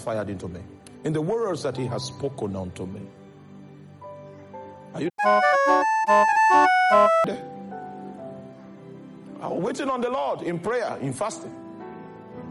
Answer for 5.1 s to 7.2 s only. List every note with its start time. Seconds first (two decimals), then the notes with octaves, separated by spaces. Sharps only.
5.19 G#5
5.24 G#3 F#5
5.42 D5
5.52 C#5
5.67 D4 F#4
5.80 A5
6.08 G#3 A5
6.28 G#5
6.36 A5
6.50 D4 F#4
6.64 F#5
6.91 G#3 E5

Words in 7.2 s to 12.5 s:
there? I was waiting on the Lord in prayer, in fasting.